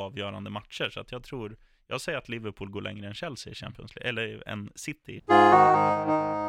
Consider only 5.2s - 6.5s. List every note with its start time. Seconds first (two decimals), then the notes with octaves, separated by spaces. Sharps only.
5.29 G#2 F4 G#4
5.51 D#3 D#4 F#4
5.73 G#2 D#4
5.96 D#3
6.07 D#4
6.18 G#2